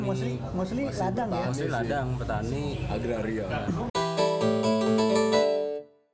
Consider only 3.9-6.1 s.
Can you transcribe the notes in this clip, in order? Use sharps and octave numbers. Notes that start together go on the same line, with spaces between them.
E3 G4 B4
G3 E4 A4
A2 G4
A2 E4
G4
A2
E4 A4
G3
A4 D5
D3 B4 E5